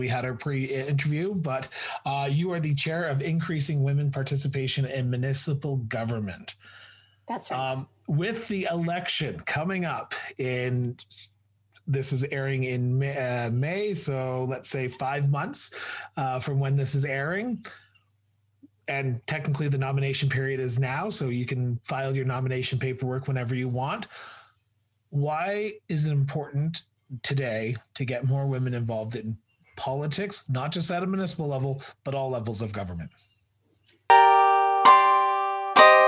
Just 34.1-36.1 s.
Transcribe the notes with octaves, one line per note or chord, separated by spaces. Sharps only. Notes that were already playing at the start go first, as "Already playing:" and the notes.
Already playing: G4 A#4 D5 A#5
G4 D5 C6
G4 C5 D#5 D6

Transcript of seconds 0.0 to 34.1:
we had our pre-interview. But uh, you are the chair of increasing women participation in municipal government. That's right. Um, with the election coming up in this is airing in May, uh, May, so let's say five months uh, from when this is airing and technically the nomination period is now, so you can file your nomination paperwork whenever you want. Why is it important today to get more women involved in politics, not just at a municipal level, but all levels of government?